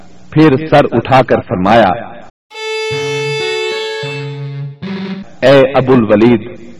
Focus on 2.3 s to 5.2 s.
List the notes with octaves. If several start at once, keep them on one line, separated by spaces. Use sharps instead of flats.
A4
C#3
F#4
C#5
C#3
F#3 G3